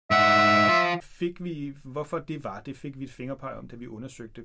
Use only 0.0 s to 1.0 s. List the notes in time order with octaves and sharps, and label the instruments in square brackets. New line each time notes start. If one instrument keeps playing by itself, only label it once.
[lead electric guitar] G#2 F#5 [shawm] E5
[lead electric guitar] F3 F4